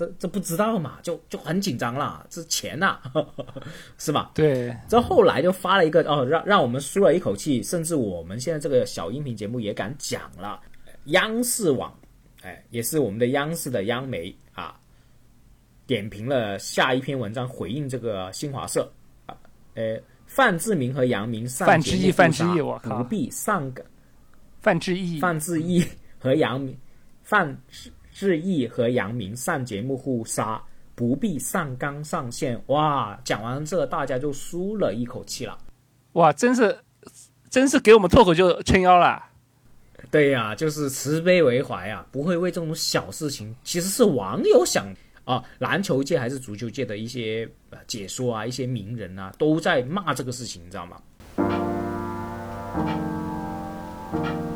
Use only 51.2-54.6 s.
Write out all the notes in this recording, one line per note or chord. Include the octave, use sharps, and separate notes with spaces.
G2 F3 A#3 D4 F4
F2 D#3 A3
F2 D#3 A#3 D#4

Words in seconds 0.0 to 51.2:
这这不知道嘛，就就很紧张啦，这钱呐、是吧？对，这后来就发了一个哦，让让我们舒了一口气，甚至我们现在这个小音频节目也敢讲了。央视网，哎，也是我们的央视的央媒啊，点评了下一篇文章回应这个新华社啊，呃，范志明和杨明上范志毅范志毅我靠不必上个。范志毅，范志毅和杨明，范志毅和杨明上节目互杀，不必上纲上线。哇，讲完这大家就舒了一口气了。哇，真是真是给我们脱口秀撑腰了。对呀、就是慈悲为怀啊，不会为这种小事情，其实是网友想啊，篮球界还是足球界的一些呃解说啊，一些名人啊，都在骂这个事情，你知道吗？